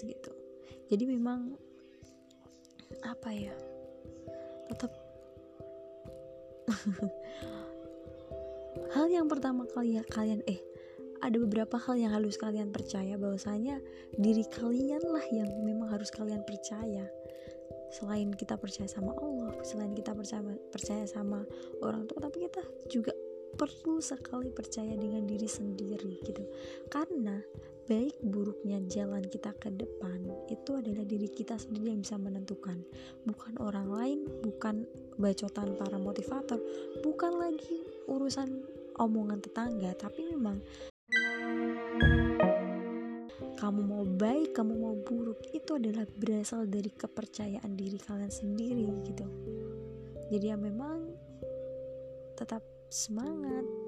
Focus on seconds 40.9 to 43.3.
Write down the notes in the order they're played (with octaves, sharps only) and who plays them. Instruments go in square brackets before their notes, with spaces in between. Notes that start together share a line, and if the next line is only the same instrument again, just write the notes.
[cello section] A#3 E4 A#4 [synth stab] G6 B6
[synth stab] A1 D2 G#6
F#3 D#5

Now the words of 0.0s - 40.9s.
gitu. Jadi memang apa ya tetap hal yang pertama kali ya kalian eh ada beberapa hal yang harus kalian percaya bahwasanya diri kalian lah yang memang harus kalian percaya. Selain kita percaya sama Allah selain kita percaya percaya sama orang tua tapi kita juga perlu sekali percaya dengan diri sendiri gitu. Karena baik buruknya jalan kita ke depan itu adalah diri kita sendiri yang bisa menentukan. Bukan orang lain bukan bacotan para motivator bukan lagi urusan omongan tetangga tapi memang